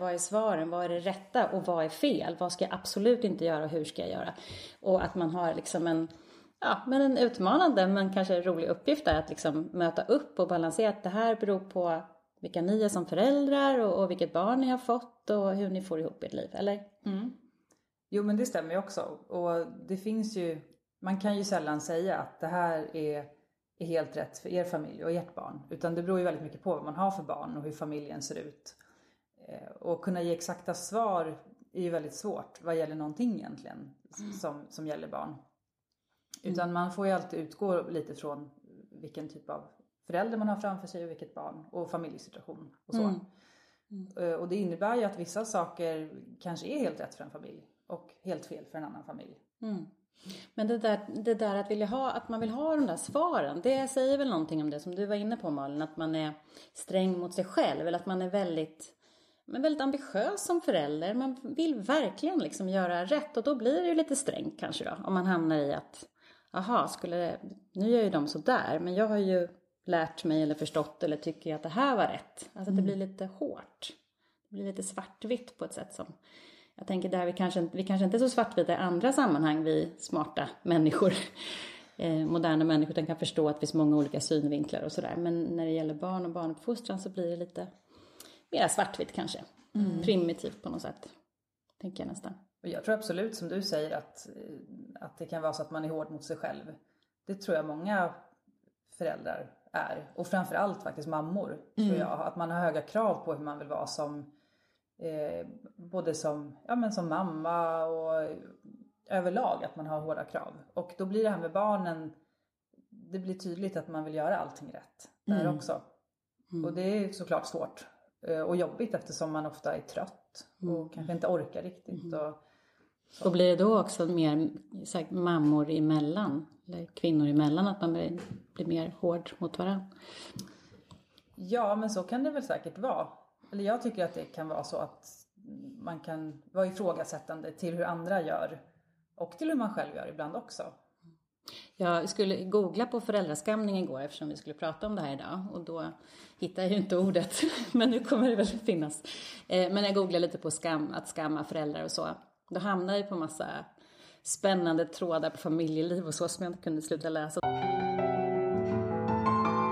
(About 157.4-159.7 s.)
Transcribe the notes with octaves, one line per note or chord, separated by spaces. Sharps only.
C3 F#5
F#3 G5
F#3 G5
C3 E5
F#3
F#3
A2
A2
E3
A2 A5
A2 C6
E3 D6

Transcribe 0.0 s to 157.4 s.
Vad är svaren? Vad är det rätta och vad är fel? Vad ska jag absolut inte göra och hur ska jag göra? Och att man har liksom en Ja, men en utmanande men kanske rolig uppgift är att liksom möta upp och balansera att det här beror på vilka ni är som föräldrar och, och vilket barn ni har fått och hur ni får ihop ert liv, eller? Mm. Jo men det stämmer ju också och det finns ju man kan ju sällan säga att det här är, är helt rätt för er familj och ert barn. Utan det beror ju väldigt mycket på vad man har för barn och hur familjen ser ut. Eh, och kunna ge exakta svar är ju väldigt svårt vad gäller någonting egentligen som, som gäller barn. Utan man får ju alltid utgå lite från vilken typ av förälder man har framför sig och vilket barn och familjesituation och så. Mm. Mm. Och det innebär ju att vissa saker kanske är helt rätt för en familj och helt fel för en annan familj. Mm. Men det där, det där att, vilja ha, att man vill ha de där svaren, det säger väl någonting om det som du var inne på Malin, att man är sträng mot sig själv eller att man är väldigt, men väldigt ambitiös som förälder. Man vill verkligen liksom göra rätt och då blir det ju lite strängt kanske då, om man hamnar i att, aha, skulle det, nu gör ju de sådär, men jag har ju lärt mig eller förstått eller tycker att det här var rätt. Alltså att det mm. blir lite hårt. Det blir lite svartvitt på ett sätt som jag tänker där vi kanske, vi kanske inte är så svartvita i andra sammanhang, vi smarta människor. Eh, moderna människor utan kan förstå att det finns många olika synvinklar och sådär. Men när det gäller barn och barnuppfostran så blir det lite mer svartvitt kanske. Mm. Primitivt på något sätt. Tänker jag nästan. Jag tror absolut som du säger att, att det kan vara så att man är hård mot sig själv. Det tror jag många föräldrar är. Och framförallt faktiskt mammor, mm. tror jag. Att man har höga krav på hur man vill vara som eh, både som, ja, men som mamma och överlag att man har hårda krav. Och då blir det här med barnen, det blir tydligt att man vill göra allting rätt där mm. också. Mm. Och det är såklart svårt och jobbigt eftersom man ofta är trött och mm. kanske inte orkar riktigt. Mm. Och, och blir det då också mer här, mammor emellan, eller kvinnor emellan, att man blir, blir mer hård mot varandra? Ja, men så kan det väl säkert vara. Eller jag tycker att det kan vara så att man kan vara ifrågasättande till hur andra gör och till hur man själv gör ibland också. Jag skulle googla på föräldraskamning igår eftersom vi skulle prata om det här idag och då hittade jag ju inte ordet, men nu kommer det väl finnas. Eh, men jag googlade lite på skam, att skamma föräldrar och så. Då hamnade jag på massa spännande trådar på familjeliv och så som jag inte kunde sluta läsa.